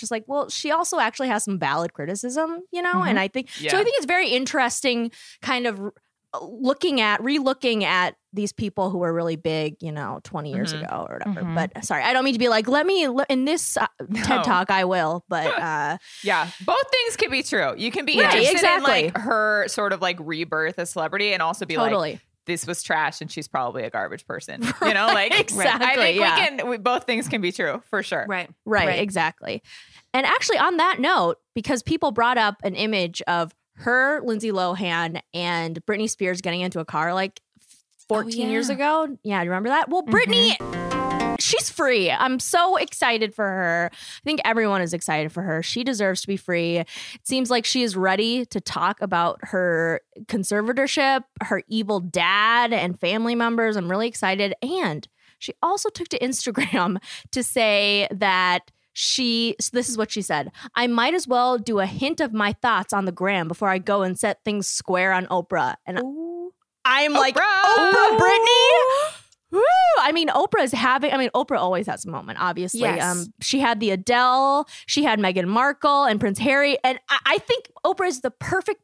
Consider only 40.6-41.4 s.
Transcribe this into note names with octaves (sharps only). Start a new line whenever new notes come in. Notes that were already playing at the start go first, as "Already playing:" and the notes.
Already playing: F2 A#2 G4
F3
G2 C4
F3
A#3